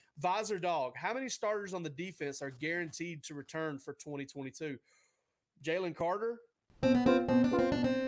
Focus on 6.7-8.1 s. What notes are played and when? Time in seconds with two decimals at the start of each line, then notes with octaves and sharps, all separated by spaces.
6.83 B2 C4
6.95 B3
7.05 B3 C4 F4
7.29 B2 C4
7.44 D4
7.51 B3 F4
7.59 C4
7.72 B2 D4
7.84 C4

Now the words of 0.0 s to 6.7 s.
Visor Dog, how many starters on the defense are guaranteed to return for 2022? Jalen Carter,